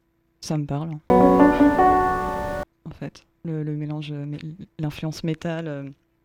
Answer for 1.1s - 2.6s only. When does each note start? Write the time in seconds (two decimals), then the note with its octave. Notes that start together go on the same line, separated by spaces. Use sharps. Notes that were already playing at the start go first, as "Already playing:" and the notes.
Already playing: F#3 B3
1.21 C#4
1.40 D4
1.60 D4
1.78 F#4